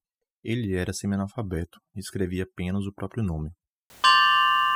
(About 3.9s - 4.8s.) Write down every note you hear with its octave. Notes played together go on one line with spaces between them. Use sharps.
C6 D6 G6 A6 F7 F#7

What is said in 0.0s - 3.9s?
Ele era semi-analfabeto e escrevia apenas o próprio nome.